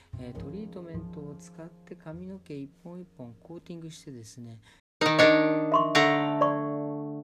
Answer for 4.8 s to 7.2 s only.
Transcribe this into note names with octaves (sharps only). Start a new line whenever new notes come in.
D#3 D#4 A#4
D#3 D4 A#4 C#5 D#5
E5 C6 C#6
D3 A3 A#5
D5 C#6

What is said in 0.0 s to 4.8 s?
え、トリートメントを使って髪の毛一本一本コーティングしてですね、